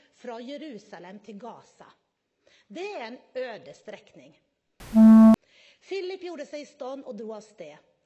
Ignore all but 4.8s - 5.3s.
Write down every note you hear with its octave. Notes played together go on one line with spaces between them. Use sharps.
A3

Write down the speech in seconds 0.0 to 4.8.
fra Jerusalem til Gaza. Det er en øde strekning.